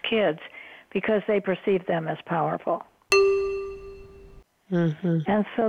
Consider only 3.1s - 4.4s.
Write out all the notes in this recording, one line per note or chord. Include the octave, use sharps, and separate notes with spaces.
G4